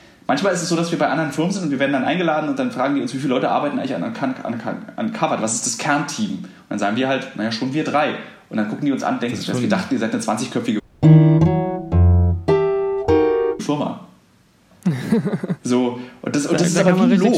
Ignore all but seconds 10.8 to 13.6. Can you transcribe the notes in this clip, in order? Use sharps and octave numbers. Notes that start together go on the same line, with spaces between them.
D#3 D4 E4
F3 F#3
F2
G4 E5 A5
D#4 F#4 G4 A4 A#4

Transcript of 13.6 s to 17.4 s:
Firma. so, und das, und das da, ist aber kann man richtig Lob.